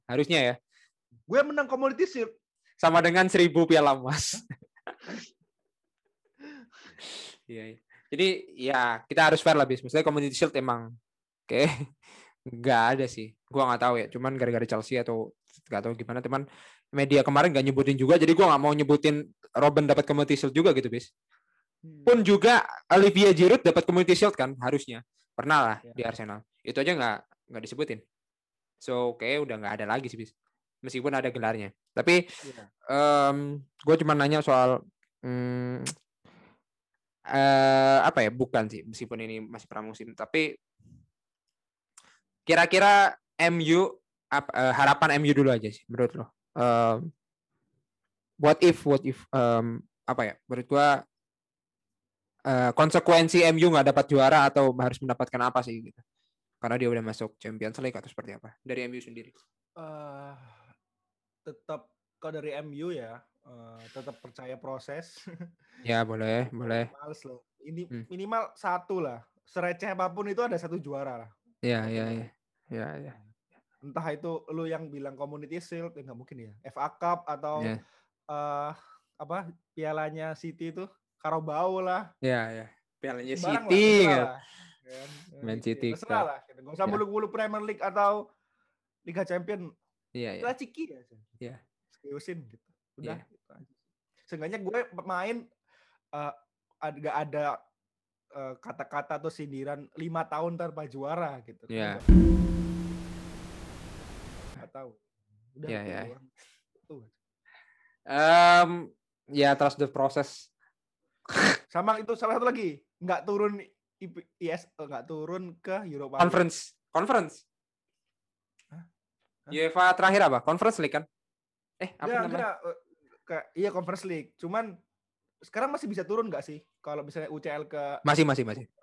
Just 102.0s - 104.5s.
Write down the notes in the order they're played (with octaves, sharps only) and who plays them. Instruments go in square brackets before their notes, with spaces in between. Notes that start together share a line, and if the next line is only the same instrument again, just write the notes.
[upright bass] F3 E4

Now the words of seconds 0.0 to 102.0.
Harusnya ya. Gue menang community shield. Sama dengan seribu piala emas. Iya, iya. Jadi ya kita harus fair lah bis. Maksudnya Community Shield emang oke nggak ada sih. Gua nggak tahu ya. Cuman gara-gara Chelsea atau nggak tahu gimana teman media kemarin nggak nyebutin juga. Jadi gua nggak mau nyebutin Robin dapat Community Shield juga gitu bis. Hmm. Pun juga Olivier Giroud dapat Community Shield kan harusnya. Pernah lah Ya. di Arsenal. Itu aja nggak nggak disebutin. So oke udah nggak ada lagi sih bis. meskipun ada gelarnya. Tapi Iya. em gue cuma nanya soal hmm, eh apa ya? Bukan sih, meskipun ini masih pramusim. Tapi kira-kira MU ap- eh, harapan MU dulu aja sih menurut lo. Em, what if, what if em, apa ya? Menurut gua eh, konsekuensi MU nggak dapat juara atau harus mendapatkan apa sih gitu? Karena dia udah masuk Champions League atau seperti apa? Dari MU sendiri. Eh, tetap kalau dari MU ya eh, tetap percaya proses. Ya boleh, boleh. Males loh. Ini Hmm. minimal satu lah. Sereceh apa pun itu ada satu juara lah. Ya, ya, ya, ya, ya. Entah itu lu yang bilang Community Shield, ya nggak mungkin ya. FA Cup atau Ya. eh, apa pialanya City itu Carabao lah. Ya, ya. Pialanya City. lah, kan. lah. Kan? Man Gitu. City, Terserah lah. gitu. Nggak usah Ya. muluk-muluk Premier League atau Liga Champion. Iya, iya. Kita ciki aja. Iya. Seriusin gitu. Udah. Iya. gitu aja. Seenggaknya gue main eh ada gak ada eh, kata-kata atau sindiran lima tahun tanpa juara gitu. Iya.